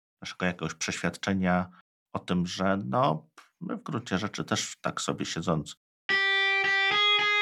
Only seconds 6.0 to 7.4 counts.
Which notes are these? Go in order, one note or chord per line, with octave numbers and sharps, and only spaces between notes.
G4
G4
G#4
G#4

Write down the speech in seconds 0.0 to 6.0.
naszego jakiegoś przeświadczenia o tym, że no, my w gruncie rzeczy też tak sobie siedząc